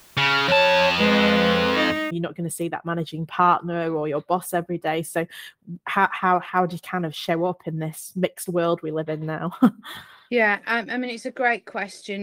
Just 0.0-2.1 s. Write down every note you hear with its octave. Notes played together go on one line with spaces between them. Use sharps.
C#3
F2 C#5 A5
G#3 B4
D#4